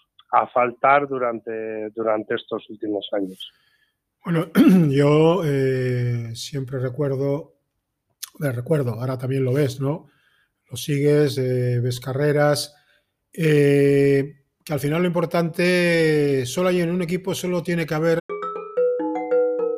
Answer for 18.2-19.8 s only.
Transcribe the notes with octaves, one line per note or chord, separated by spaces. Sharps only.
G#4
E6
A4
B4
D#4
F#5
B4
A#4